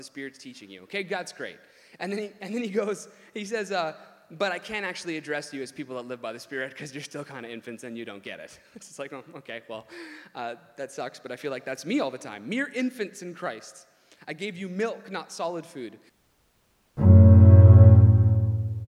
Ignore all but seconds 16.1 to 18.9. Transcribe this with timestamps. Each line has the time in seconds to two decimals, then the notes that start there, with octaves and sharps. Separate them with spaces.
16.98 F#2 A2